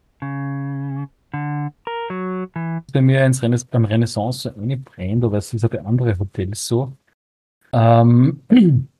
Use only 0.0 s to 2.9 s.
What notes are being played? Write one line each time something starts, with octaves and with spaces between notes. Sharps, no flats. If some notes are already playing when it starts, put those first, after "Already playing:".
C#3
D3
A#4
F#3
E3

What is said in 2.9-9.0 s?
bei mir ins Rena beim Renaissance so eingebrennt, aber es ist auch bei anderen Hotels so. Ähm,